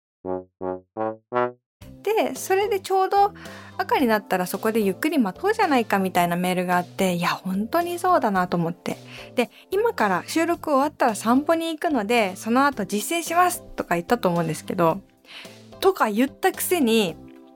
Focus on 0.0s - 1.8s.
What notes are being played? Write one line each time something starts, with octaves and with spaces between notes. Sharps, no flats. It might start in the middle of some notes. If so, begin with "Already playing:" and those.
F#2
F#2
A2
B2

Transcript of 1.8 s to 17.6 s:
で、それでちょうど赤になったらそこでゆっくり待とうじゃないかみたいなメールがあって、いや、本当にそうだなと思って。で、今から収録終わったら散歩に行くので、その後実践しますとか言ったと思うんですけど、とか言ったくせに、